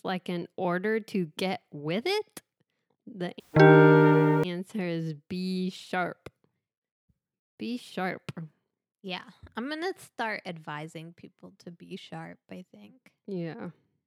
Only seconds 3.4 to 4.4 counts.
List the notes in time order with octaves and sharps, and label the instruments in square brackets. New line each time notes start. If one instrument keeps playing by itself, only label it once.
[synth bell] D#3 G4 [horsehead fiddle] D4 A#4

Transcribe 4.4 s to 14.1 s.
answer is B sharp. B sharp. Yeah. I'm going to start advising people to be sharp, I think. Yeah.